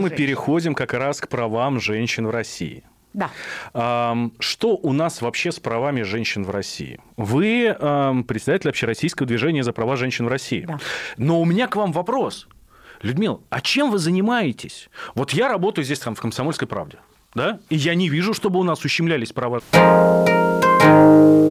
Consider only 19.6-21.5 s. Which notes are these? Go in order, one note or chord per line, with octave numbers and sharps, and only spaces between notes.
F2 F3 G#3 A#4
A#4
C5
G#2 D#3 G#3 A#4